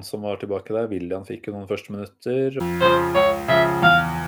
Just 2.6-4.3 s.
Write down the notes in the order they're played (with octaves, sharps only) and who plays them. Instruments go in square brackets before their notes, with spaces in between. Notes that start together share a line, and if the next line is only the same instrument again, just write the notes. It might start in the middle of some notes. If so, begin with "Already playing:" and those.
Already playing: [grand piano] F2
[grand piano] C#3 F3 [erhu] C5
[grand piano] C#2 [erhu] C#5
[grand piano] C#3 F3 [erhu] E5
[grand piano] E2 [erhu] F5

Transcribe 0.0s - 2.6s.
som var tilbake der. William fikk jo noen første minutter,